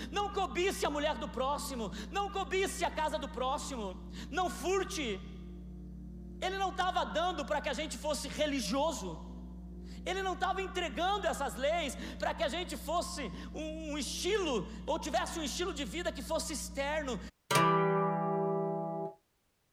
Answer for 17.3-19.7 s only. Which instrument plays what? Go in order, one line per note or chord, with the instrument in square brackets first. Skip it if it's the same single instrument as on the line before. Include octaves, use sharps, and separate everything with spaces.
[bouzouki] E3 G3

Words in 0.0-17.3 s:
não cobice a mulher do próximo, não cobice a casa do próximo, não furte. Ele não estava dando para que a gente fosse religioso, ele não estava entregando essas leis para que a gente fosse um, estilo, ou tivesse um estilo de vida que fosse externo.